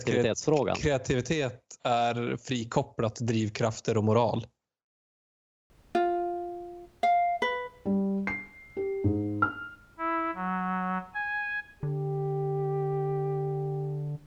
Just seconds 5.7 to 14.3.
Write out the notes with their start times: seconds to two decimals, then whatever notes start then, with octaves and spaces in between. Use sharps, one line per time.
5.95 F4
7.03 F5
7.42 B4
7.86 G3
8.27 C7
8.77 G4
9.04 G#2
9.42 F6
9.98 E4
10.35 F#3
11.14 G#5
11.83 D3 G4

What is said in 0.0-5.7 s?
att kreat- kreativitetsfrågan. kreativitet är frikopplat drivkrafter och moral.